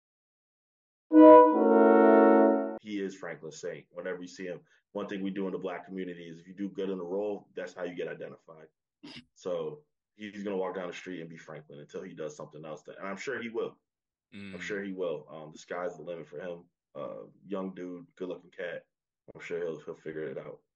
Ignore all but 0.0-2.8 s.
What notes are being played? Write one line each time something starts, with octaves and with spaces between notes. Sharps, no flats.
D#4 B4
A3 C#4 E4 F#4 A4 A#4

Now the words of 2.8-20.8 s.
He is Franklin Saint. Whenever you see him, one thing we do in the black community is if you do good in the role, that's how you get identified. So he's gonna walk down the street and be Franklin until he does something else. That, and I'm sure he will. mm. I'm sure he will. Um, the sky's the limit for him. Uh, young dude, good looking cat. I'm sure he'll he'll figure it out.